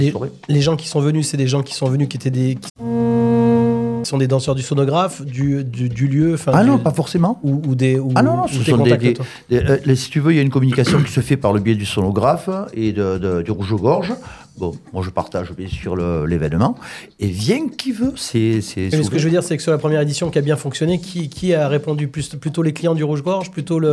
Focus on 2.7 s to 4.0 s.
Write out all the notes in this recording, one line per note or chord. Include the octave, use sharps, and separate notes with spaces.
B2 A#3